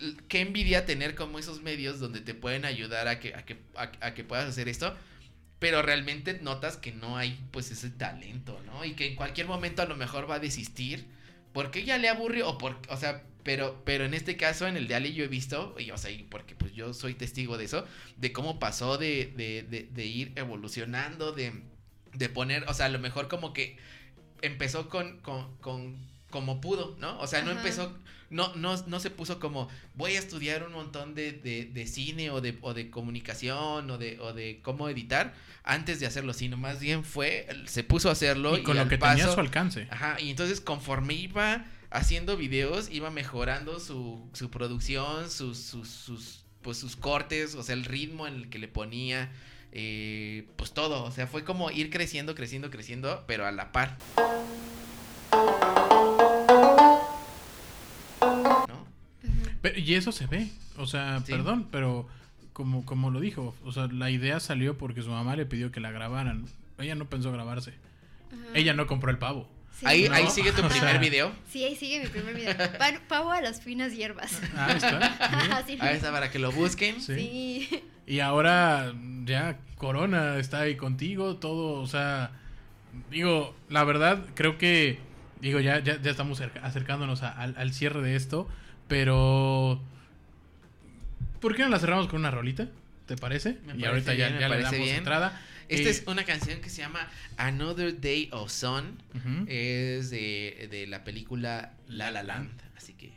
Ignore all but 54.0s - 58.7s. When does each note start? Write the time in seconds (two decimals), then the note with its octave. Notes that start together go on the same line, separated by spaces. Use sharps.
54.18 A#3
55.33 A3
55.47 G3
55.62 F#3
55.76 G3
55.91 A3
56.19 A#3
56.49 B3
56.63 C#4
56.78 D4
58.22 B3
58.45 C#4
58.50 C4